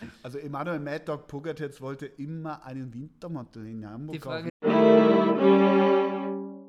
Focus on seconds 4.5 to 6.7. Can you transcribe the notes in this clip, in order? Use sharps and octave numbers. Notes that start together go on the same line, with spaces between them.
D#3 G3 A3 E4
G3 C#4